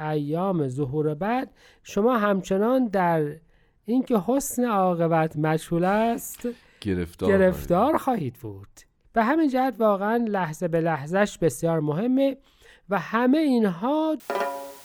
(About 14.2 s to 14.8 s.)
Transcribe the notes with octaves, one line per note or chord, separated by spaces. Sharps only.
C#3
G3
C#3